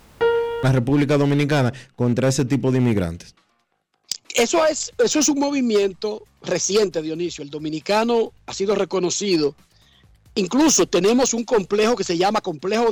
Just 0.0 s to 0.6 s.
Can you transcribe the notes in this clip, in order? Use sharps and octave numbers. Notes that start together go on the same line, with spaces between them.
A#4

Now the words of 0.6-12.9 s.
la República Dominicana contra ese tipo de inmigrantes. Eso es, eso es un movimiento reciente, Dionisio. El dominicano ha sido reconocido. Incluso tenemos un complejo que se llama Complejo